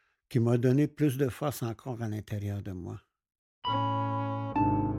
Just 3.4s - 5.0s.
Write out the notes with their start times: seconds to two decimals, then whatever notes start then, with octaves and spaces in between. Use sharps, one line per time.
3.65 A2 C#4 B5
4.56 G#1 C3 D4 D#4 A5